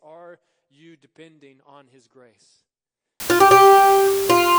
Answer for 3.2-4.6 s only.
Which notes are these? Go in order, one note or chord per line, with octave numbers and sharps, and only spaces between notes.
F4
G4
G4
F4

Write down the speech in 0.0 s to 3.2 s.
Are you depending on His grace?